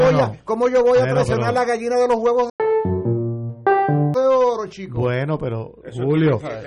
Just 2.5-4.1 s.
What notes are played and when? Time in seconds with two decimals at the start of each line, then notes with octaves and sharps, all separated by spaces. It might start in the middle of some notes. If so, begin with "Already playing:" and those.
2.60 A4
2.85 F#2
3.05 A#2
3.67 G4
3.88 D3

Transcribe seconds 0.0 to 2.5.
yo voy a, ¿Cómo yo voy a Bueno, traicionar pero- la gallina de los huevos